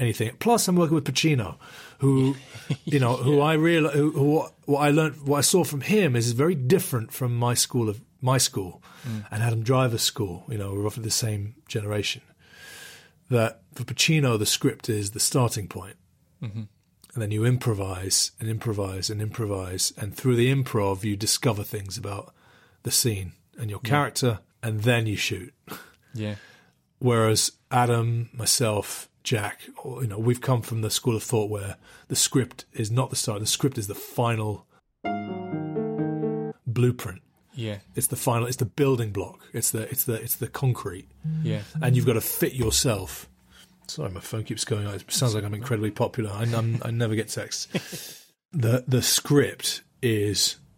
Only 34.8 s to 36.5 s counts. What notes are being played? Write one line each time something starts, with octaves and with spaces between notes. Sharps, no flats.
G#2 F5
F#3
D#3
A3
D#3
A3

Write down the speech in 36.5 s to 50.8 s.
blueprint. Yeah. It's the final. It's the building block. It's the it's the it's the concrete, Yeah. and you've got to fit yourself. Sorry, my phone keeps going. It sounds like I'm incredibly popular. I, never get texts. the The script is